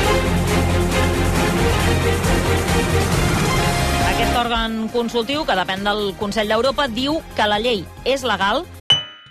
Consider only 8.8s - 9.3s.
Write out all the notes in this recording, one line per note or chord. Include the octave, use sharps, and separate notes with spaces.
F#7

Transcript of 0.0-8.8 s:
Aquest òrgan consultiu, que depèn del Consell d'Europa, diu que la llei és legal